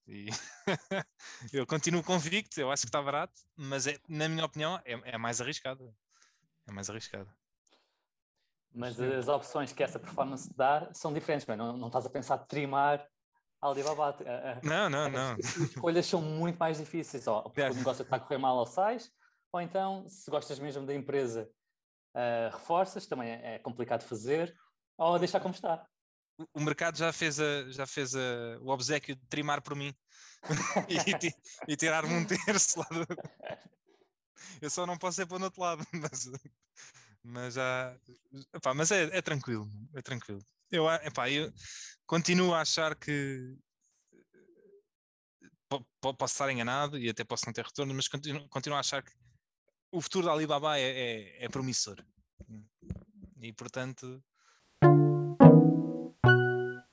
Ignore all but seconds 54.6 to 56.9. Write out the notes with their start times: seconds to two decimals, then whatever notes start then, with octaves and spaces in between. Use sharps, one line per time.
54.82 D3 F4
55.40 D#3 E3 B3 C#4
56.24 B2 F#4 F#6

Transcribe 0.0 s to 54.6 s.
E eu continuo convicto, eu acho que está barato, mas é, na minha opinião é, é mais arriscado. É mais arriscado. Mas as opções que essa performance dá são diferentes, não, não estás a pensar trimar Alibaba. Não, não, não. As escolhas são muito mais difíceis. Ou porque o negócio está a correr mal ou sais, ou então, se gostas mesmo da empresa, uh, reforças, também é, é complicado fazer, ou deixar como está o mercado já fez, a, já fez a, o obsequio de trimar por mim e, e tirar-me um terço lá do... Eu só não posso ser para o outro lado, mas, mas já. Epá, mas é, é, tranquilo, é tranquilo. Eu, epá, eu continuo a achar que posso estar enganado e até posso não ter retorno, mas continuo, continuo a achar que o futuro da Alibaba é, é, é promissor. E portanto,